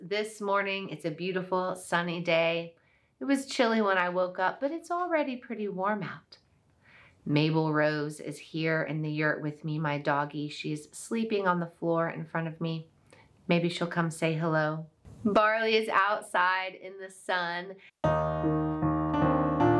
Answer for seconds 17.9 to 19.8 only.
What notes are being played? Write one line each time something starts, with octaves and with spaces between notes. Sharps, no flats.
D#2 D#4
D#3
D#2
D4
D#2 C4
A#2 D4